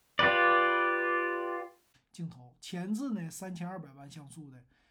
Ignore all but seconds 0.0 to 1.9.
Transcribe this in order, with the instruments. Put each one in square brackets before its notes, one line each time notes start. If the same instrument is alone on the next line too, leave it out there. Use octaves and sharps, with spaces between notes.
[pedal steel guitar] F4 G4 B4 D5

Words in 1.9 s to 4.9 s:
镜头，前置呢三千二百万像素的